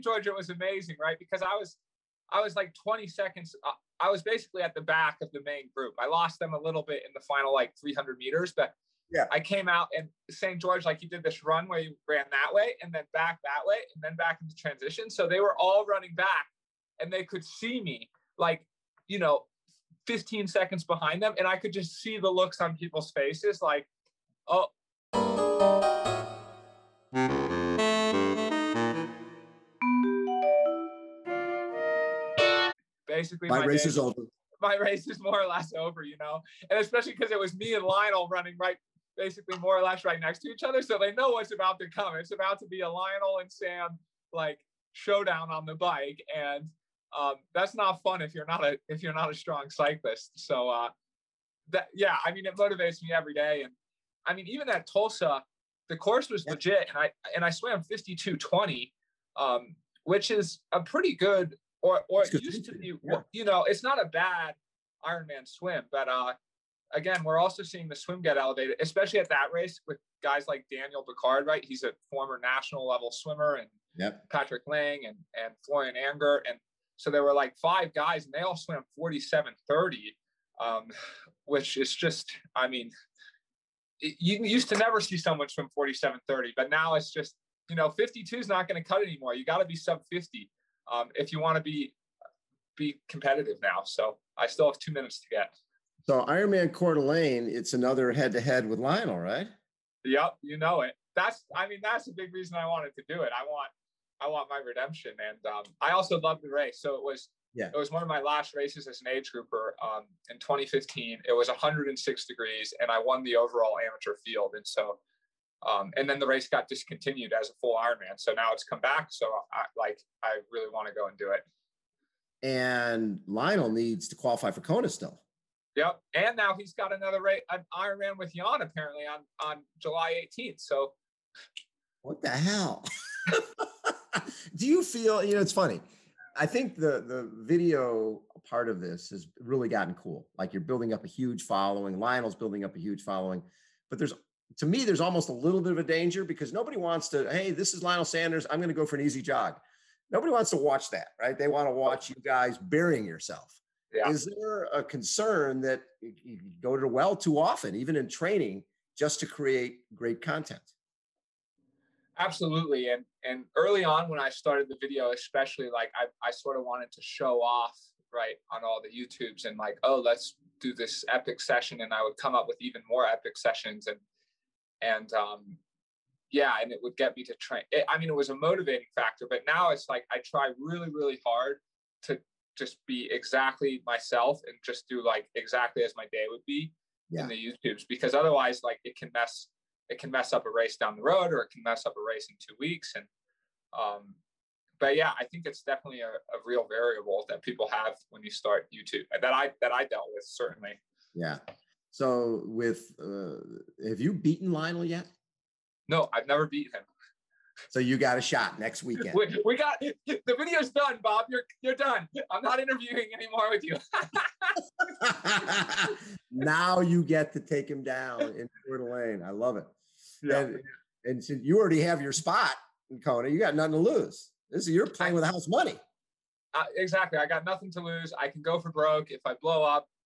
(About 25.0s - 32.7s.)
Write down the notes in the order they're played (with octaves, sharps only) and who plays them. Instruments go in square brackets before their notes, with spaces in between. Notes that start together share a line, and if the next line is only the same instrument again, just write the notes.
[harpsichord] G2 A3 A#3 E4 D5 B5
D4 G#4
G3 D#4 D5
F4 F#4 D#5 G5
A2 F4 F#4 C#5 E5 D#6
[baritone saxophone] C3
C#2
F2
A3
G2
A3
D#4
A#2
E3
[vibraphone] B3
G4
F#5
D5
E4
[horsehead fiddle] F4 D5
A#4 D#5
[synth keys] F4 A4 D5 [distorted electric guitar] F#4